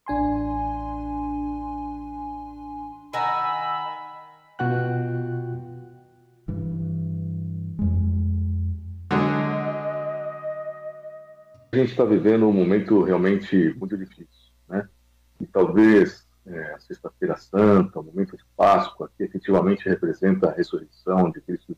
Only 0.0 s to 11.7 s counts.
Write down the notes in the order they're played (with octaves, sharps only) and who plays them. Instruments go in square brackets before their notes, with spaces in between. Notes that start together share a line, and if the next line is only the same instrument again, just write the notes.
[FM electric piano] A1 D4 G#5 C6
[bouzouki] D#3 F#5 [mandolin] G#5 A#5 [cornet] B5 [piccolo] E6
[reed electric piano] B2 F4 F#4 F#5 G5 F#6
[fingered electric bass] G2 E3
F2 G#3
[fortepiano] D3 F#3 G#3 [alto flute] D#5